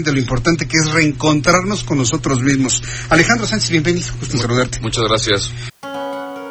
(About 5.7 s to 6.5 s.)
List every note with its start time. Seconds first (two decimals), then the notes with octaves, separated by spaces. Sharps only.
5.83 C#4
5.94 B3
6.13 F#5
6.36 A#4